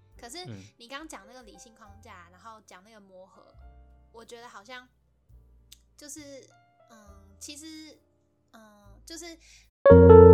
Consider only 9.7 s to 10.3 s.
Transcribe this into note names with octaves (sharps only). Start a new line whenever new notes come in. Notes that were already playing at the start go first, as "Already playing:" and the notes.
C#5
F2 A#4
A4